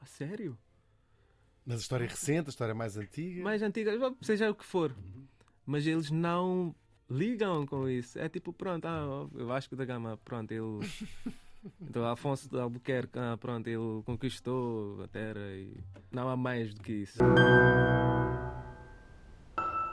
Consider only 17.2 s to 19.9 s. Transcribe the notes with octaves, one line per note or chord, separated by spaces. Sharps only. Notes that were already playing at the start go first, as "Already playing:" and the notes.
Already playing: C2 B2 F#3
G6
E6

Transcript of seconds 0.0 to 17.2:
A sério? Mas a história é recente, a história mais antiga. mais antigas, seja o que for. Mas eles não ligam com isso. É tipo, pronto, ah, Vasco da Gama, pronto, ele. Então, Afonso de Albuquerque, ah, pronto, ele conquistou a terra e. Não há mais do que isso.